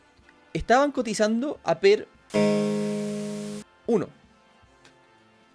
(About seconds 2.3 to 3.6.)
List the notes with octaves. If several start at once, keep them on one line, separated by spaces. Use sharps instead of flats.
G#2 D#3